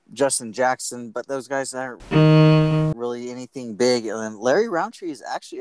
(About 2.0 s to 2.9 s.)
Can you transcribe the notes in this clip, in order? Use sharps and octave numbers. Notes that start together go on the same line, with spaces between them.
D#3